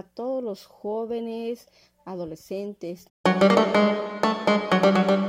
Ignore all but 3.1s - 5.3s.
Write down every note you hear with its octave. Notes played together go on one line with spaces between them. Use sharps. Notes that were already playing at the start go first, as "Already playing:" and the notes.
F#3
G3
A#3
A3
G#3
A3
G#3
F#3
G3
F#3
G3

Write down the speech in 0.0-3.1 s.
todos los jóvenes, adolescentes,